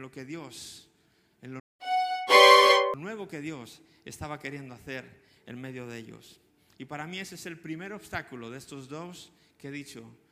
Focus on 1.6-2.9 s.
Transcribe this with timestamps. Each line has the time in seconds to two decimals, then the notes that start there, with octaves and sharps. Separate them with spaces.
1.83 F#5
2.29 G4 B4 C#5 D5 C6 C#6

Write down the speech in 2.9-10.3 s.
nuevo que Dios estaba queriendo hacer en medio de ellos. Y para mí ese es el primer obstáculo de estos dos que he dicho.